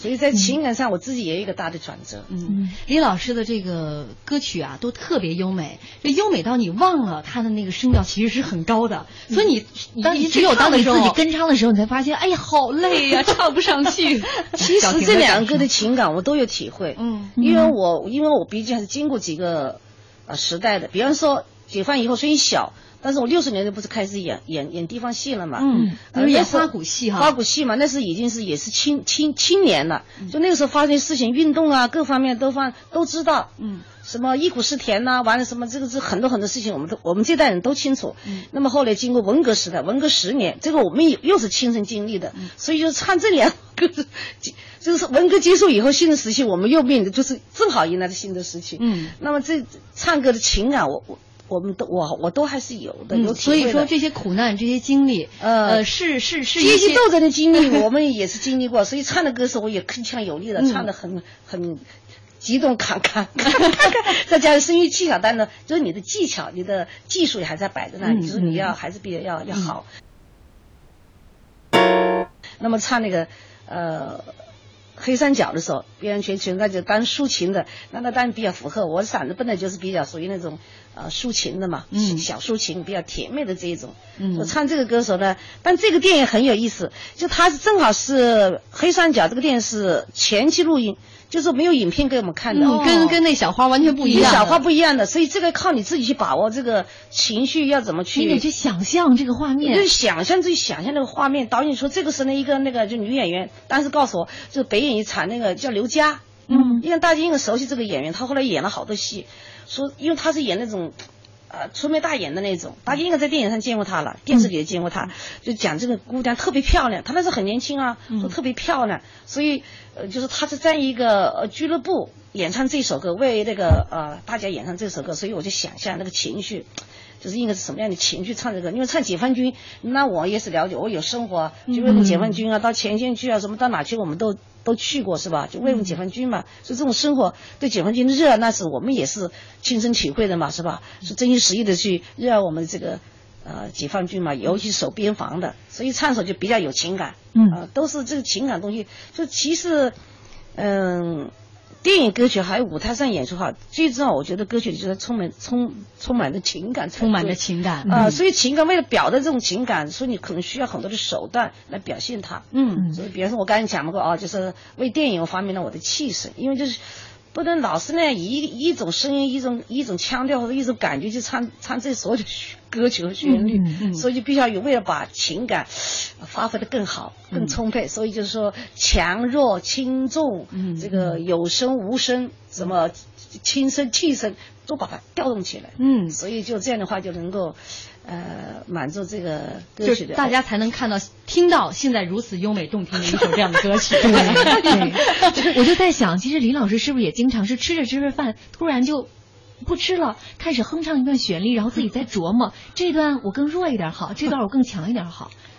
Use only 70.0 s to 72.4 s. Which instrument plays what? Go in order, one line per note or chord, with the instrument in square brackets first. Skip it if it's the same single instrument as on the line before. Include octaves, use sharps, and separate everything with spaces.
[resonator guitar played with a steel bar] F#3 E4 F4 A4 A#4 C#5